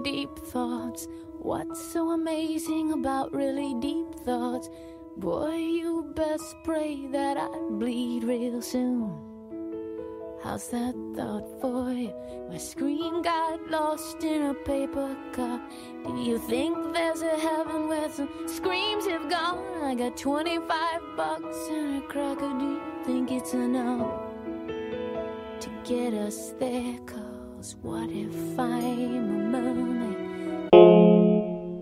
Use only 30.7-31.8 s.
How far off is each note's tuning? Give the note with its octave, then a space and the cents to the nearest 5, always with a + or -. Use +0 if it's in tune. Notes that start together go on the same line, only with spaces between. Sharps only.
F3 +20 G#3 +35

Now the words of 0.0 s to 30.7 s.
deep thoughts. What's so amazing about really deep thoughts? Boy, you best pray that I bleed real soon. How's that thought for you? My scream got lost in a paper cup. Do you think there's a heaven where some screams have gone? I got 25 bucks and a cracker. Do you think it's enough? to get us there. Cause what if I'm a mermaid